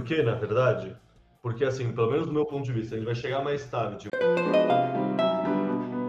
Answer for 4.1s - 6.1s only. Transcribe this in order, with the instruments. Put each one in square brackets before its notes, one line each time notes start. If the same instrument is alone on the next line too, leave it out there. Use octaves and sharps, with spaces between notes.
[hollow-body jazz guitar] C5
[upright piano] F3 [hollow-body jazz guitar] B4
[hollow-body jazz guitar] C5
[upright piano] G#3 B3 D4 F#4
[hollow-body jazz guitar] D#5
[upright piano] C3 [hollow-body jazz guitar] F5
[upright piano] D#3 G3 C4
[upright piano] F#2 [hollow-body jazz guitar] E5
[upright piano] D3 G3 B3 D4
B2
B3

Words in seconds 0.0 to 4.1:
quê, na verdade? Porque, assim, pelo menos do meu ponto de vista, ele vai chegar mais tarde,